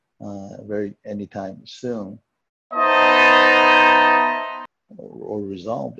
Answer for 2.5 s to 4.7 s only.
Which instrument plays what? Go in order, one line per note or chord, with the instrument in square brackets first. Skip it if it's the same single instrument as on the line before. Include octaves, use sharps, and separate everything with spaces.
[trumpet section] B3 D#4 C5 D#5 E5 A5